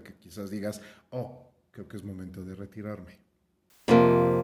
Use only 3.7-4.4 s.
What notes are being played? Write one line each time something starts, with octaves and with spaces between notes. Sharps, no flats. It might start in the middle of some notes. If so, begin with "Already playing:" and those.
F2 C3 F3 A#3